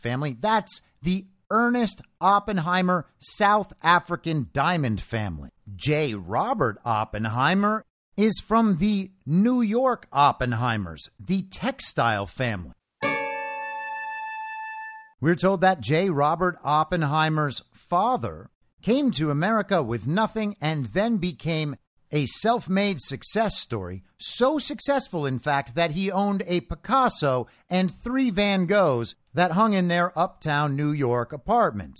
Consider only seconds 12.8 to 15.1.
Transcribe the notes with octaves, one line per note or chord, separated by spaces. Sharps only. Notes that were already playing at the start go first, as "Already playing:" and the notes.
C#5 D5 A5